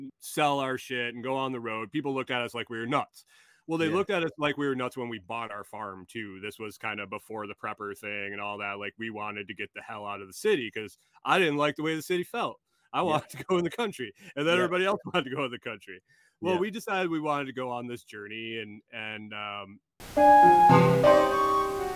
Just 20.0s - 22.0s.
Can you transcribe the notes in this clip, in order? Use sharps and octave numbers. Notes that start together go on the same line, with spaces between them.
D4 G#5
F3
C3 E3 G3 B4
C#4 D#4 G4 C5 D5 C6
C#6
F#4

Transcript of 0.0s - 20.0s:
sell our shit and go on the road people looked at us like we were nuts well they Yeah. looked at us like we were nuts when we bought our farm too this was kind of before the prepper thing and all that like we wanted to get the hell out of the city because i didn't like the way the city felt i wanted to go in the country and then Yeah. everybody else wanted to go in the country well Yeah. we decided we wanted to go on this journey and and um